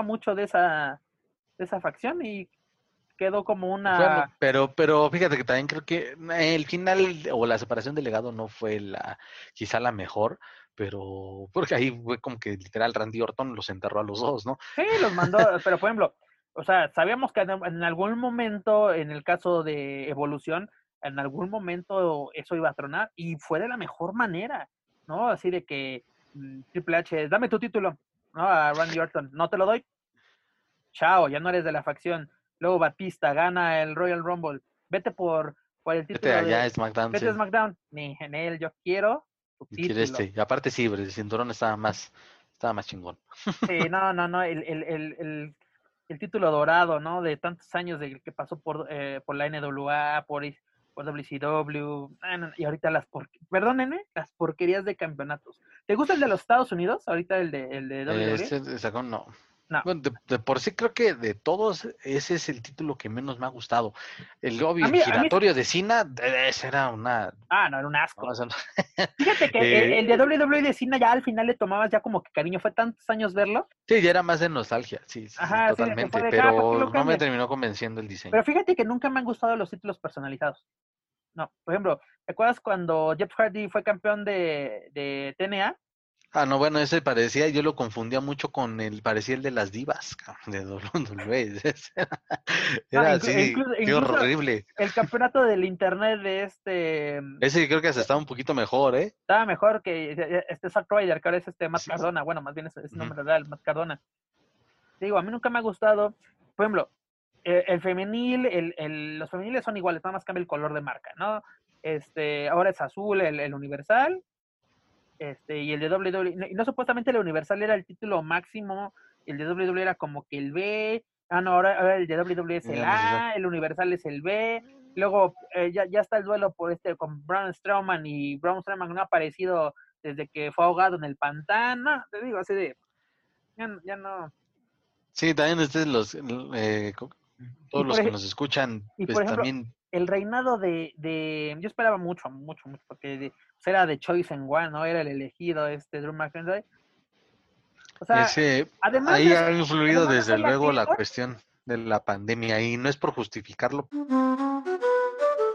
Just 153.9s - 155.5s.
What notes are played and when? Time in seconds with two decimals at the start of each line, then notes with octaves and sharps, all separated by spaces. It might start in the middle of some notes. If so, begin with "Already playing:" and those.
153.92 D4
154.08 C4
154.38 C#4
154.65 F#4
154.81 B4
155.20 D5
155.38 A4